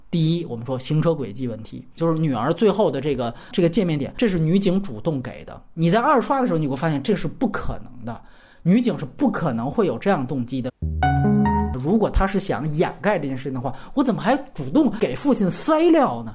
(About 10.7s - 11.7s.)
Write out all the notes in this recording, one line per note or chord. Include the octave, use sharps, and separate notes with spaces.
D#2
C#3 F#5
G#3
D#2 A#5